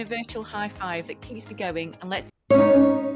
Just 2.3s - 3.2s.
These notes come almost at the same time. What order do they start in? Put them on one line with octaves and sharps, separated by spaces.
C#5 C#4 D#4